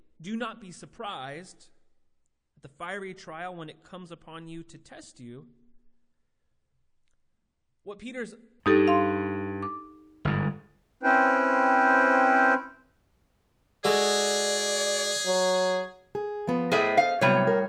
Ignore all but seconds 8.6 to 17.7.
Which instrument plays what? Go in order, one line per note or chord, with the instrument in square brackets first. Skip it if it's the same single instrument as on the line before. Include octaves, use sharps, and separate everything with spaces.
[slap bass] G2 [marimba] D#4 G4 A4
[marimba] F5 C6
D6
[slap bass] G1 G#2
[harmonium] C4 C#4 E4 B4 C5 G5
[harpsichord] G#3 F#4 A4 [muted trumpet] G#4 [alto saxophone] D5
[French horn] F#3
[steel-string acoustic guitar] G#4
F3 B3
[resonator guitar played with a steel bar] A2 G#4 E5 [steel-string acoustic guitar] A4 C5 D#5
[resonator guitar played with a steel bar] F5
[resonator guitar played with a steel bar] A2 G3 C#5 [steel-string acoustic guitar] C3 F#3 B3
[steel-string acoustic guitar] A#4